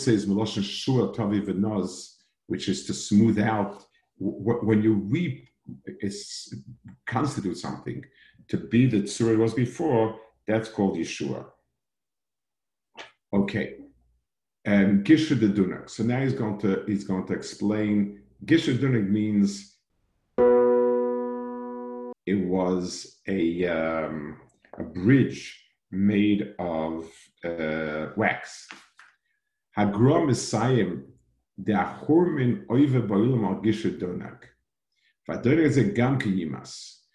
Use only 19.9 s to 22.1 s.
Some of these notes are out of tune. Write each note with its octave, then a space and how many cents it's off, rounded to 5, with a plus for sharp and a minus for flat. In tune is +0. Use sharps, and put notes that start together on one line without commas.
B3 -15 F#4 +0